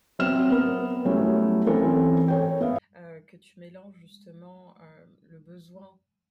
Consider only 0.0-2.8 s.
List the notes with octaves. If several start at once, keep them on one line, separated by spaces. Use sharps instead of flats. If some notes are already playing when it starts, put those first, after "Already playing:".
F#3 B3 C4 E5 F6 E7
B3 A#4
F#3 G3 A3 B3 C#4 E4
E3 C4 C#4 A4 A#4 C5
A4 C#5 G5
B3 E5 F5